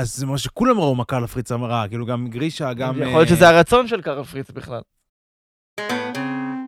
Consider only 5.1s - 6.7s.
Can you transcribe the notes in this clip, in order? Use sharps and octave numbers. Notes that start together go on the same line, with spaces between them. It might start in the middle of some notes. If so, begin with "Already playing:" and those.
G#3
A2 B3
C#3 C4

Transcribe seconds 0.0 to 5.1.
אז זה מה שכולם ראו מה קרל פריץ ראה, כאילו גם גרישה, גם... יכול להיות אה, שזה הרצון של קרל פריץ בכלל,